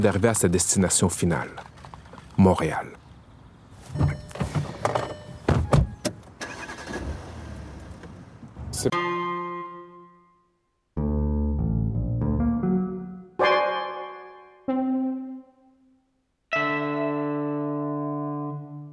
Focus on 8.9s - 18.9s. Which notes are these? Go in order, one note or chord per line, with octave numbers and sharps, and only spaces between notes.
F3 C6
D2
A1
A#1
D2
A#3
F#3
F#4 C5 D5 G#5 C6
C4
D3 E5